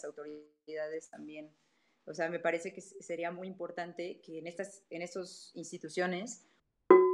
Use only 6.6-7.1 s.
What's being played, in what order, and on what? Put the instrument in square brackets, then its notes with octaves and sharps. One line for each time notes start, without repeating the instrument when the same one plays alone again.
[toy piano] F#4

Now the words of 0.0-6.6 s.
autoridades también. O sea, me parece que sería muy importante que en estas en estas instituciones